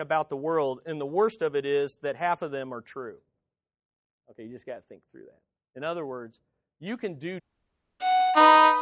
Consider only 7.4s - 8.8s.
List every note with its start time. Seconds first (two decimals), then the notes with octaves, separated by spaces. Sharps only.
8.02 F#5
8.36 D#4 B4 B5